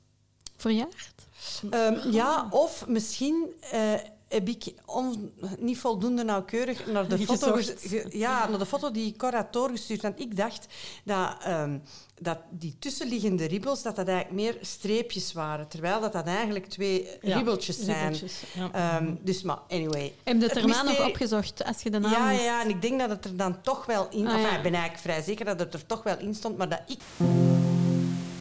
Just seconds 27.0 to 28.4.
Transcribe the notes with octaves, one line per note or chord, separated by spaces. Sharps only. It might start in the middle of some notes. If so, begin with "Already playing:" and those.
C3 F3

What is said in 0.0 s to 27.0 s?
verjaard. Ehm, ja, of misschien eh, heb ik on- niet voldoende nauwkeurig naar de, foto ge- ja, naar de foto die Cor had doorgestuurd. Want ik dacht dat, ehm, dat die tussenliggende ribbels dat dat eigenlijk meer streepjes waren. Terwijl dat, dat eigenlijk twee Ja, ribbeltjes zijn. ribbeltjes, ja. Ehm, dus, maar anyway. Heb je het erna nog opgezocht als je de naam Ja, ja, en ik denk dat het er dan toch wel in... Ah, enfin, ja. ik ben eigenlijk vrij zeker dat het er toch wel in stond, maar dat ik